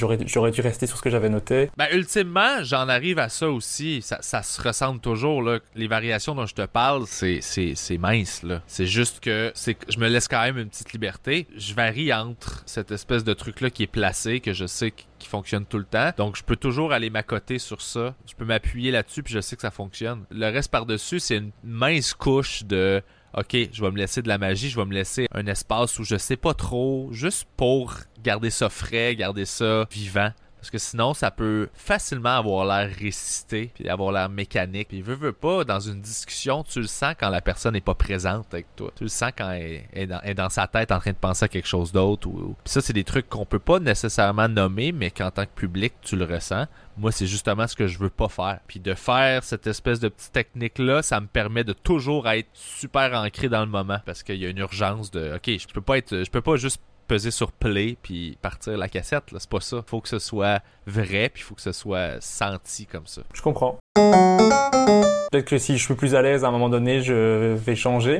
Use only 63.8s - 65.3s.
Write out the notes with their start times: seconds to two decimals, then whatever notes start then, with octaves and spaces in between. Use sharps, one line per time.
63.96 G#3
64.13 F#3
64.39 A3
64.51 C#4
64.73 C4
64.87 G#3
65.02 D5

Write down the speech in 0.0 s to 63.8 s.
J'aurais j'aurais dû rester sur ce que j'avais noté. Ben ultimement j'en arrive arrive à ça aussi, ça, se ressemble toujours. Là. Les variations dont je te parle, c'est, mince. C'est juste que je me laisse quand même une petite liberté. Je varie entre cette espèce de truc-là qui est placé, que je sais qui fonctionne tout le temps. Donc, je peux toujours aller m'accoter sur ça. Je peux m'appuyer là-dessus, puis je sais que ça fonctionne. Le reste par-dessus, c'est une mince couche de OK, je vais me laisser de la magie, je vais me laisser un espace où je sais pas trop, juste pour garder ça frais, garder ça vivant. Parce que sinon, ça peut facilement avoir l'air récité, puis avoir l'air mécanique. Puis veut, veut pas, dans une discussion, tu le sens quand la personne n'est pas présente avec toi. Tu le sens quand elle est dans, sa tête en train de penser à quelque chose d'autre. Puis ça, c'est des trucs qu'on peut pas nécessairement nommer, mais qu'en tant que public, tu le ressens. Moi, c'est justement ce que je veux pas faire. Puis de faire cette espèce de petite technique-là, ça me permet de toujours être super ancré dans le moment. Parce qu'il y a une urgence de, OK, je peux pas être, je peux pas juste peser sur play puis partir la cassette c'est pas ça faut que ce soit vrai puis faut que ce soit senti comme ça Je comprends.